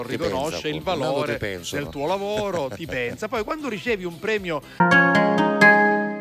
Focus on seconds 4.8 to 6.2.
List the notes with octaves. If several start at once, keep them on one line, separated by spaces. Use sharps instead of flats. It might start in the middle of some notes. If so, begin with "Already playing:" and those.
Already playing: F3 A#4
C#4 C#5
G#3
D#4
G#3 G#4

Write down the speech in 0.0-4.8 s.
Ti riconosce pensa, il valore del tuo lavoro, ti pensa. Poi quando ricevi un premio